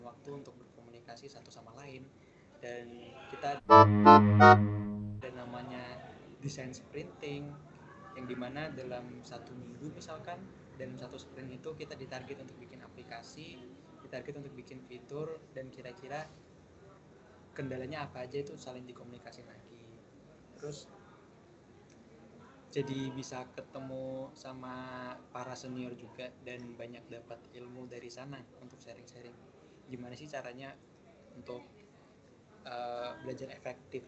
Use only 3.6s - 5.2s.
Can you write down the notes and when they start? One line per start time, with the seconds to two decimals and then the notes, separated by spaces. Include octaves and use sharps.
3.69 G#2 E4 A4 D5
4.05 D4 F4 A4
4.40 F#4 A#4 D#5 F#5